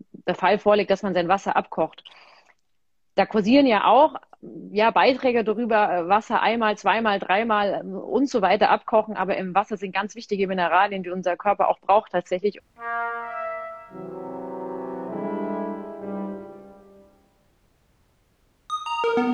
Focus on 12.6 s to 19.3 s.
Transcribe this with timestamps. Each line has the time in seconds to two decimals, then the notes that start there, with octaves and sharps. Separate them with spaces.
12.80 A#3
13.21 E5
13.91 C3 E3 F#3
15.09 G3 G#3 D4 E4 A4
15.99 C#2 G#2 G3
18.70 D#6
18.86 A#5
19.04 A#4
19.17 B3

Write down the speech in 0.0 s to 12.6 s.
der Fall vorliegt, dass man sein Wasser abkocht, da kursieren ja auch ja, Beiträge darüber, äh, Wasser einmal, zweimal, dreimal ähm, und so weiter abkochen. Aber im Wasser sind ganz wichtige Mineralien, die unser Körper auch braucht tatsächlich.